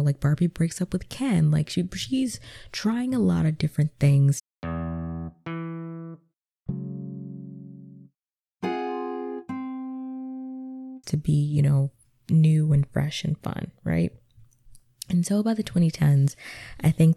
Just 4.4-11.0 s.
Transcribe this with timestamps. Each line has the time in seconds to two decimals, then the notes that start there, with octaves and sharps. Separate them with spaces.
4.63 E2
5.46 E3
6.69 C#3 F#3 G#3
8.62 C4 F4 G#4 F#5
9.49 C4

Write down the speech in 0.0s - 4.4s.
like Barbie breaks up with Ken. Like she, she's trying a lot of different things